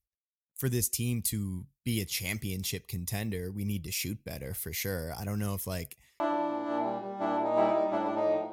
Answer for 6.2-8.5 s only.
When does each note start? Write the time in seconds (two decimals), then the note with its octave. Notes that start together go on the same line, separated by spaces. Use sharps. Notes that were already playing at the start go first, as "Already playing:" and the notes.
Already playing: D4 E4
6.31 F3
6.49 A#2
6.66 A#2
6.83 G3
7.02 G3
7.20 A#2 D4 E4
7.37 A#2
7.44 D#4
7.56 G3 E4
7.67 D#4
7.74 G3
7.91 A2 D4 E4
8.04 D4
8.09 A2
8.16 D#4
8.26 F3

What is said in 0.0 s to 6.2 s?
for this team to be a championship contender, we need to shoot better for sure. I don't know if like